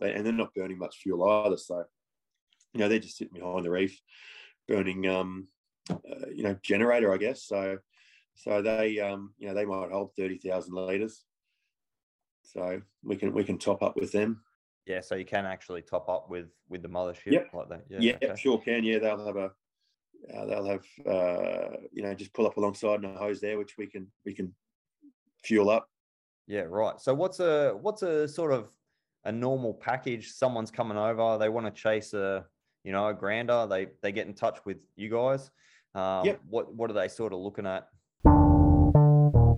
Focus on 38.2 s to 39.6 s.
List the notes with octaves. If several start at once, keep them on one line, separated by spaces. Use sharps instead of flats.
F1 D#2 D4
D3
D#1 A#2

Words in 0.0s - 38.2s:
They, and they're not burning much fuel either. So, you know, they're just sitting behind the reef burning, um, uh, you know, generator, I guess. So, so they, um, you know, they might hold thirty thousand liters. So we can we can top up with them. Yeah, so you can actually top up with with the mothership yep. like that. Yeah, yeah okay. sure can. Yeah, they'll have a uh, they'll have uh, you know just pull up alongside and a hose there, which we can we can fuel up. Yeah, right. So what's a what's a sort of a normal package? Someone's coming over, they want to chase a you know a grander. They they get in touch with you guys. Um, yep. What what are they sort of looking at?